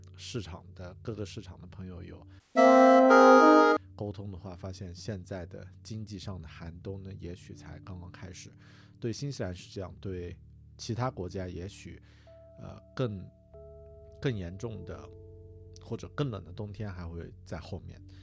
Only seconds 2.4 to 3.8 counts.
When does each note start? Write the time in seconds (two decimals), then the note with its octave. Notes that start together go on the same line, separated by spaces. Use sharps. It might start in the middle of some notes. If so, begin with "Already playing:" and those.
2.57 A#3 C4 E5
3.10 G#4 A#4
3.40 D#4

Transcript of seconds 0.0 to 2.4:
市场的各个市场的朋友有